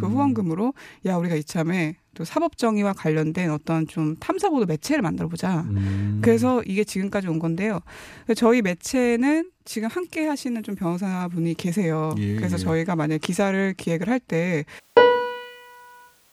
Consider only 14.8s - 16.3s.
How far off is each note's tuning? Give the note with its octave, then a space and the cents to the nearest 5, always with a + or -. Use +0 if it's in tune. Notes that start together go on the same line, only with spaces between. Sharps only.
B4 -20